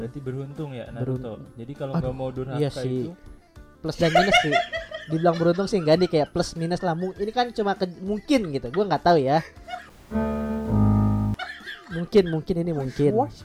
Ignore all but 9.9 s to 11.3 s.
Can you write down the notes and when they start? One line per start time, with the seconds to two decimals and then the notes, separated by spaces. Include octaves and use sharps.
10.12 D2 A3
10.66 G#1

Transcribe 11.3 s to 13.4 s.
Mungkin mungkin ini mungkin.